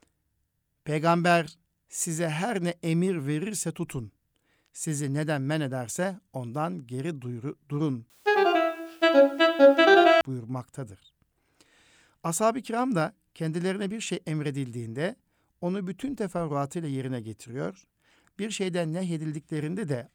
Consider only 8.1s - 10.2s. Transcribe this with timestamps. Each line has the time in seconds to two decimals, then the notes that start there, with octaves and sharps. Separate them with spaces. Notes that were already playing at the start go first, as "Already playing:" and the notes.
8.27 G#4
8.36 G4
8.45 F4
8.54 E4
9.02 E4
9.14 C#4
9.39 E4
9.59 C#4
9.78 E4
9.87 G4
9.96 F4
10.05 E4